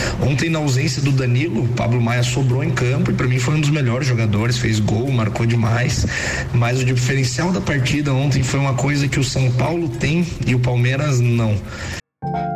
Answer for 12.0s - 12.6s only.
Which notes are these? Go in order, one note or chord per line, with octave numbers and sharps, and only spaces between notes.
D2 D3 F3 A3 G5
F5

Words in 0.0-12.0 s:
Ontem na ausência do Danilo, o Pablo Maia sobrou em campo e para mim foi um dos melhores jogadores, fez gol, marcou demais. Mas o diferencial da partida ontem foi uma coisa que o São Paulo tem e o Palmeiras não.